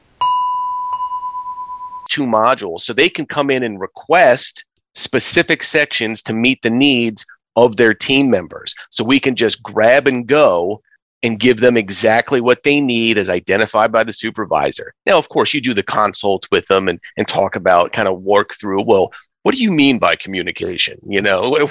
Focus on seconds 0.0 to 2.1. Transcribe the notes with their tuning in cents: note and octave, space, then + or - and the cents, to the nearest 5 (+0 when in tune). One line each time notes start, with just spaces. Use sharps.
B5 +15
B5 +30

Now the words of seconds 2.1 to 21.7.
two modules. So they can come in and request specific sections to meet the needs of their team members. So we can just grab and go and give them exactly what they need as identified by the supervisor. Now, of course, you do the consult with them and, and talk about kind of work through, well, what do you mean by communication? You know, what,